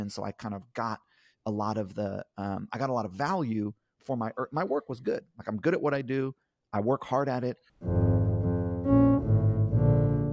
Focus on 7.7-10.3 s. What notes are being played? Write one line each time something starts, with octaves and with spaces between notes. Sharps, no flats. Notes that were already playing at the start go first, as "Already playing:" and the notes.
G#1 F2
F2
A#1 C#4
G#1 A2
A#1 D3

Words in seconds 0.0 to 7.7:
And so I kind of got a lot of the, um, I got a lot of value for my, er, my work was good. Like I'm good at what I do. I work hard at it.